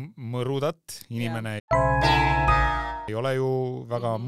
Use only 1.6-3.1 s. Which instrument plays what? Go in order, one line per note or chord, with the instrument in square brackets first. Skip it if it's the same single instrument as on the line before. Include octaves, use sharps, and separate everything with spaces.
[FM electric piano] B1 C#3 C5 [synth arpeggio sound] E5 B5 [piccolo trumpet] G#5
[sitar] D3 E4 A#4
[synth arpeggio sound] A1 D#6 [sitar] A#2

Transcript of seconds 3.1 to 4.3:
ei ole ju väga mm -hmm.